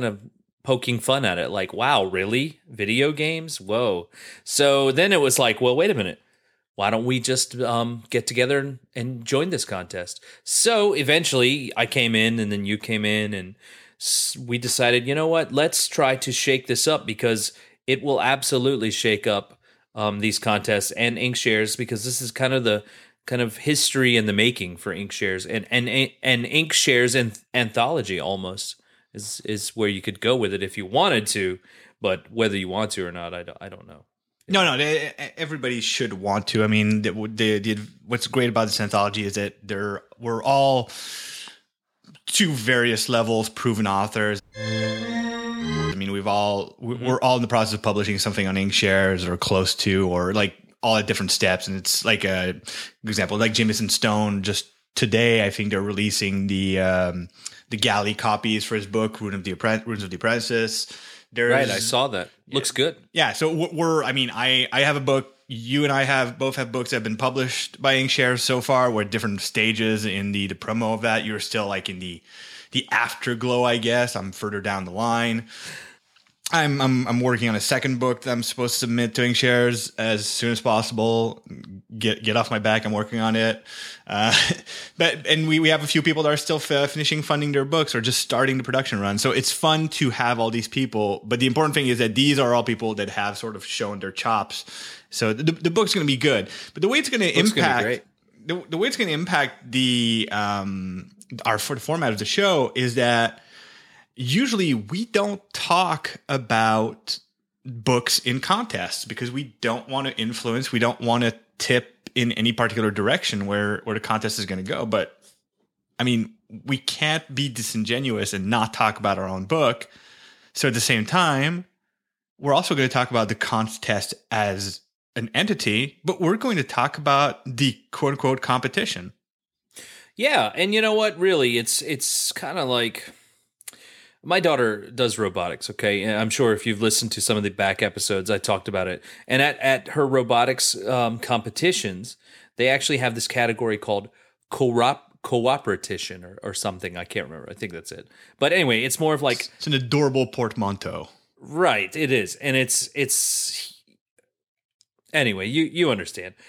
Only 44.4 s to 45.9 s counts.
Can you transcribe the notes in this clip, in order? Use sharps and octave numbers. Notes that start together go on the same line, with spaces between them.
A2 C5 G#6 A6 C7
A#3 A#6
D#2 G#4 C6 G6 B6